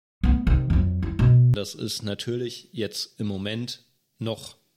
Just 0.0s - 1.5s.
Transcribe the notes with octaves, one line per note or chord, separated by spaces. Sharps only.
A3 B3
C3 D#3
F2 F#3
E4
B2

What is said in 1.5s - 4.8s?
das ist natürlich jetzt im Moment noch